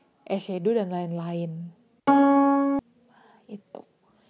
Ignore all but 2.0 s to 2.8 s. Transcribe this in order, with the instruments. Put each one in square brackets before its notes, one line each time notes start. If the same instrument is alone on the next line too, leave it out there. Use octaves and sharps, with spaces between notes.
[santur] C#4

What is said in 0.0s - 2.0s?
eyeshadow dan lain-lain.